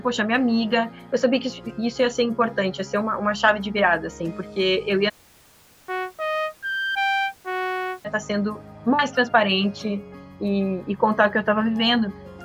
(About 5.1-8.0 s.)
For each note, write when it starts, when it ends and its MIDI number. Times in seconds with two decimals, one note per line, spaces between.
5.88 6.07 66
6.19 6.48 75
6.64 6.94 91
6.96 7.28 79
7.47 7.94 66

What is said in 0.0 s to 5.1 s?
Poxa, minha amiga, eu sabia que isso, ia ser importante, ia ser uma, uma chave de virada, assim, porque eu ia